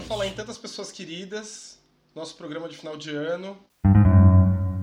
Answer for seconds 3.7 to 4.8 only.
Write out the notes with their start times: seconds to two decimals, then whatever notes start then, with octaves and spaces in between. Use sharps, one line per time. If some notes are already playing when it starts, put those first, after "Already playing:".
3.85 G2
3.95 G#2
4.05 F#2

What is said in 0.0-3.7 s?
E por falar em tantas pessoas queridas, nosso programa de final de ano.